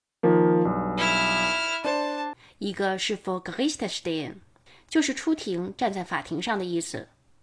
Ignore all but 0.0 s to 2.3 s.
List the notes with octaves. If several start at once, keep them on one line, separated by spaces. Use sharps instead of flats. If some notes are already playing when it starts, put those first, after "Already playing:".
D#3 F3 A#3
B1 G2
E4 F6
D4 C5 A5